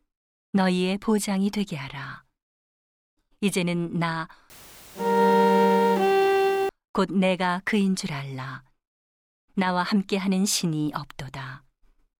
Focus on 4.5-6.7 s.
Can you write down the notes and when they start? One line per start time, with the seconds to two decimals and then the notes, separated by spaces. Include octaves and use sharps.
5.00 G3 A#4
6.00 G4